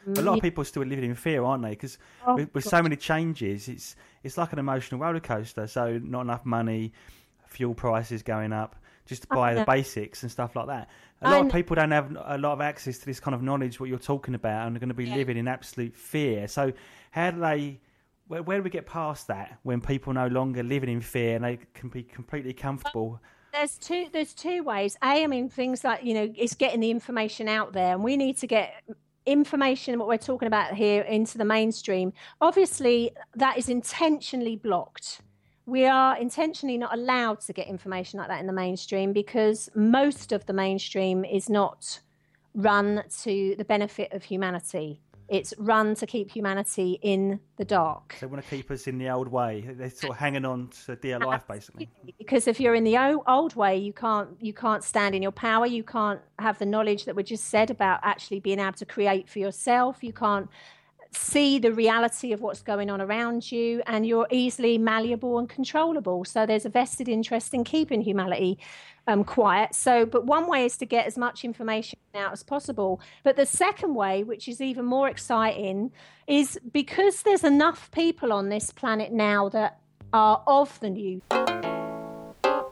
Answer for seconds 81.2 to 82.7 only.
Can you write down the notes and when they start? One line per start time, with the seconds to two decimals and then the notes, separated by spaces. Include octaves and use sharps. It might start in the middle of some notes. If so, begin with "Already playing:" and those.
81.31 A#3 C#4 F#4 A#4 C5
81.47 A2 F4
81.63 E3 A3 C#4
82.44 C#4 D4 G4 G#4 C5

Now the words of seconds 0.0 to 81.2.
a lot of people are still living in fear, aren't they? Because oh, with, with so many changes, it's it's like an emotional roller coaster. So not enough money, fuel prices going up, just to buy oh, the basics and stuff like that. A lot of people don't have a lot of access to this kind of knowledge, what you're talking about, and are going to be yeah. living in absolute fear. So, how do they? Where, where, do we get past that when people no longer living in fear and they can be completely comfortable? There's two. There's two ways. A, I mean, things like you know, it's getting the information out there, and we need to get information what we're talking about here into the mainstream. Obviously, that is intentionally blocked we are intentionally not allowed to get information like that in the mainstream because most of the mainstream is not run to the benefit of humanity. It's run to keep humanity in the dark. They want to keep us in the old way. They're sort of hanging on to dear life, basically. Because if you're in the old way, you can't you can't stand in your power. You can't have the knowledge that we just said about actually being able to create for yourself. You can't see the reality of what's going on around you and you're easily malleable and controllable. So there's a vested interest in keeping humanity um, quiet. So but one way is to get as much information out as possible. But the second way which is even more exciting is because there's enough people on this planet now that are of the new